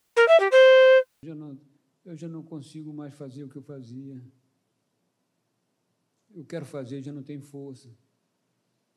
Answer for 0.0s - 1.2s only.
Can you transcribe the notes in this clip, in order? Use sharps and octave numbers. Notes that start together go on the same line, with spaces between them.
A#4
E5
G4
C5